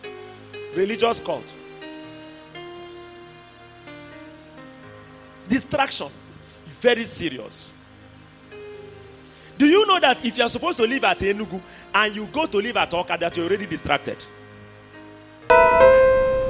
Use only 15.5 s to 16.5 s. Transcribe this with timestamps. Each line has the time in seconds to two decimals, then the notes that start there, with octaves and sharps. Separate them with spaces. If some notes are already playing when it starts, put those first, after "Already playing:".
Already playing: A#4 B4 E5
15.80 C5